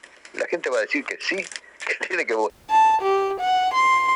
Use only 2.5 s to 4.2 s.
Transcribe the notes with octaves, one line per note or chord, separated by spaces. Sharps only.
A5
G4
F#5
C6